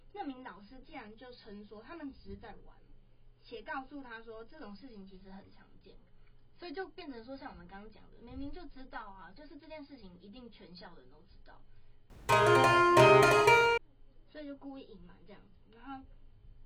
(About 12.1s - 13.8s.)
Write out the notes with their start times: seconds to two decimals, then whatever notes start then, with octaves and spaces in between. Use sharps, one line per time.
12.29 A#2 G#3 G#4
12.46 F4
12.55 C4
12.64 F4
12.97 C3 G#3 D#4
13.23 F4
13.31 G#4
13.47 A#4